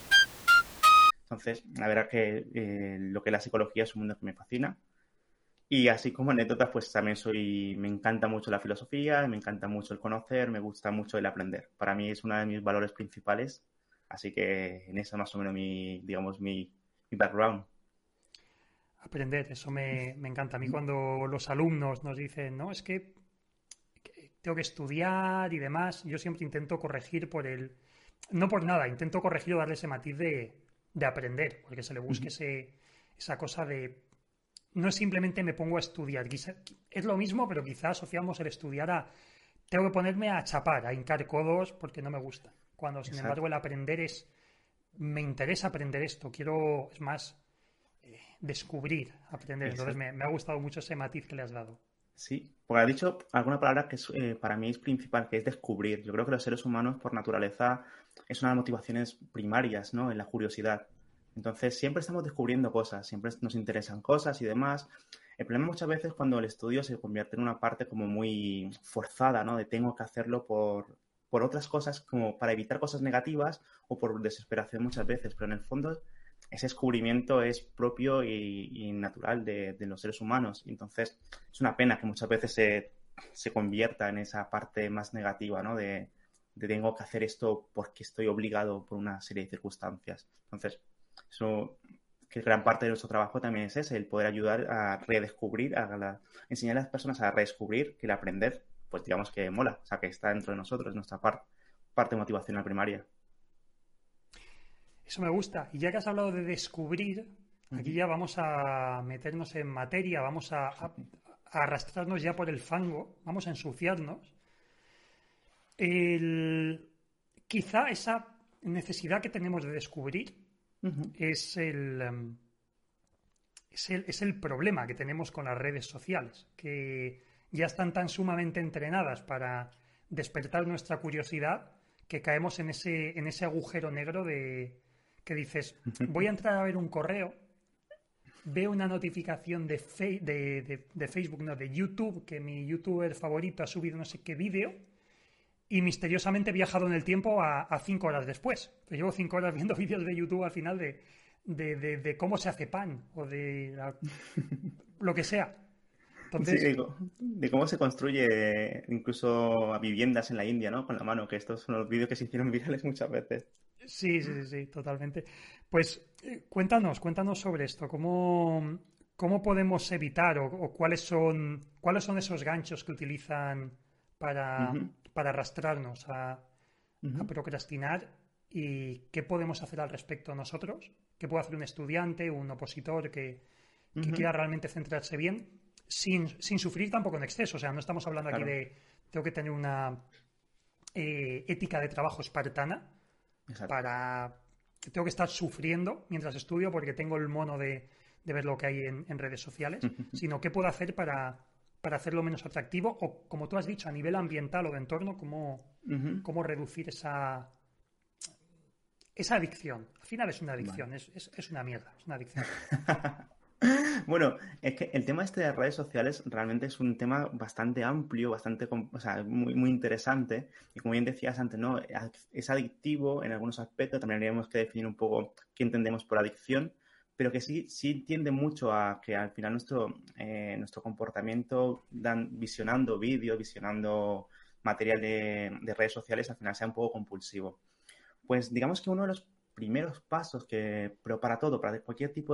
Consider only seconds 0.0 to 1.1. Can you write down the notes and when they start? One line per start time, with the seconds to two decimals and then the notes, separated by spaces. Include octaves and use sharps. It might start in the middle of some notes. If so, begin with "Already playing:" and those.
0.11 G6
0.48 F6
0.83 D#6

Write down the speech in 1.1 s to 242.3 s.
Entonces, la verdad que lo que es la psicología es un mundo que me fascina y así como anécdotas, pues también soy, me encanta mucho la filosofía, me encanta mucho el conocer, me gusta mucho el aprender. Para mí es uno de mis valores principales, así que en eso más o menos mi, digamos, mi, background. Aprender, eso me, encanta. A mí cuando los alumnos nos dicen, no, es que, tengo que estudiar y demás, yo siempre intento corregir por el, no por nada, intento corregir o darle ese matiz de, aprender, porque se le busque ese, esa cosa de no es simplemente me pongo a estudiar. es lo mismo, pero quizás asociamos el estudiar a tengo que ponerme a chapar, a hincar codos porque no me gusta. Cuando, sin embargo, el aprender es me interesa aprender esto, quiero, es más, eh, descubrir, aprender. Entonces me, ha gustado mucho ese matiz que le has dado. Sí, porque has dicho alguna palabra que eh, para mí es principal, que es descubrir. Yo creo que los seres humanos, por naturaleza, es una de las motivaciones primarias, ¿no? En la curiosidad. Entonces, siempre estamos descubriendo cosas, siempre nos interesan cosas y demás. El problema muchas veces cuando el estudio se convierte en una parte como muy forzada, ¿no? De tengo que hacerlo por, por otras cosas, como para evitar cosas negativas o por desesperación muchas veces, pero en el fondo ese descubrimiento es propio y, natural de, los seres humanos. Entonces, es una pena que muchas veces se, se convierta en esa parte más negativa, ¿no? De, de tengo que hacer esto porque estoy obligado por una serie de circunstancias. Entonces, eso que gran parte de nuestro trabajo también es ese, el poder ayudar a redescubrir, a enseñar a las personas a redescubrir que el aprender, pues digamos que mola, o sea, que está dentro de nosotros, es nuestra parte parte motivacional primaria. Eso me gusta. Y ya que has hablado de descubrir, aquí ya vamos a meternos en materia, vamos a, arrastrarnos ya por el fango, vamos a ensuciarnos. quizá esa necesidad que tenemos de descubrir es, em, es, el, es el problema que tenemos con las redes sociales, que ya están tan sumamente entrenadas para despertar nuestra curiosidad que caemos en ese, en ese agujero negro de que dices, voy a entrar a ver un correo, veo una notificación de, de, Facebook, no, de YouTube, que mi youtuber favorito ha subido no sé qué vídeo, y misteriosamente he viajado en el tiempo a, cinco horas después. llevo cinco horas viendo vídeos de YouTube al final de, de, cómo se hace pan o de lo que sea. sí, de, cómo se construye incluso viviendas en la India, ¿no? Con la mano, que estos son los vídeos que se hicieron virales muchas veces. Sí, sí, sí, totalmente. Pues eh, cuéntanos, cuéntanos sobre esto. ¿Cómo, cómo podemos evitar o, cuáles son cuáles son esos ganchos que utilizan para, para arrastrarnos a, procrastinar y qué podemos hacer al respecto nosotros, qué puede hacer un estudiante, un opositor que, quiera realmente centrarse bien, sin, sufrir tampoco en exceso. O sea, no estamos hablando aquí de tengo que tener una eh, ética de trabajo espartana para tengo que estar sufriendo mientras estudio porque tengo el mono de, ver lo que hay en redes sociales, sino qué puedo hacer para para hacerlo menos atractivo o, como tú has dicho, a nivel ambiental o de entorno, cómo, cómo reducir esa, esa adicción. Al final es una adicción, es, es, una mierda, es una adicción. bueno, es que el tema este de redes sociales realmente es un tema bastante amplio, bastante, o sea, muy, muy interesante. Y como bien decías antes, ¿no? Es adictivo en algunos aspectos. También habríamos que definir un poco qué entendemos por adicción pero que sí, sí tiende mucho a que al final nuestro, eh, nuestro comportamiento visionando vídeos, visionando material de, redes sociales, al final sea un poco compulsivo. Pues digamos que uno de los primeros pasos que, pero para todo, para cualquier tipo